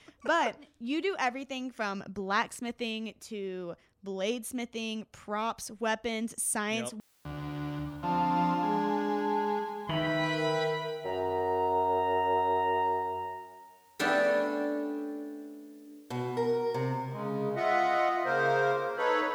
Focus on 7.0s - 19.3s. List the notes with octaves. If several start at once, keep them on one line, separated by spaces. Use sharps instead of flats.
D2
F3 C4 D4
G#3
D#3 B4 E5 G5 B5
A#4
F#2 A#5
A3 B3 C#4 D4 G4 A4
B2
A#4
C3
C#3 G#3
F4 D#5 E5 F#5
C#3 A#3 A#4 C5
D#4 A4 B4 C#5 B5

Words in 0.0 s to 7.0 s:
but you do everything from blacksmithing to bladesmithing, props, weapons, science, Yep.